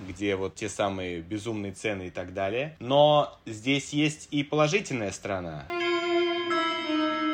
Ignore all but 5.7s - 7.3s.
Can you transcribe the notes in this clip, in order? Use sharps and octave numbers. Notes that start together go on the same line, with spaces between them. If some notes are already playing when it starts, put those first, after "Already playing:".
Already playing: F4
G#6 C#7 E7 G7
E4 E6 G#6 C7
D#4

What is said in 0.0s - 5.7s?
где вот те самые безумные цены и так далее. Но здесь есть и положительная сторона.